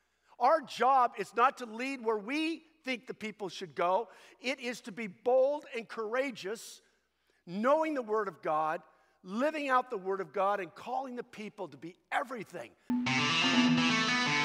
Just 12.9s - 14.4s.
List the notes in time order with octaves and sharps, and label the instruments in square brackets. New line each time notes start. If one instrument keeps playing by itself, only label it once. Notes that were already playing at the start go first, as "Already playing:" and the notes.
Already playing: [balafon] B3
[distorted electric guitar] C3
D3
E3
[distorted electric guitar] F3 [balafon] C4
[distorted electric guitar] E3 [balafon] B3
[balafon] B3
[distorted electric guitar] E3
A3
B3
D3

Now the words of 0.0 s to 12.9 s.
Our job is not to lead where we think the people should go, it is to be bold and courageous, knowing the Word of God, living out the Word of God, and calling the people to be everything